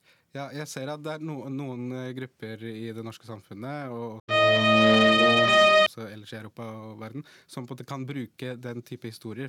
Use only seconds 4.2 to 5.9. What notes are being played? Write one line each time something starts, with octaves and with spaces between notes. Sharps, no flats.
A2 D#5
D#5
A#2
G3 D#5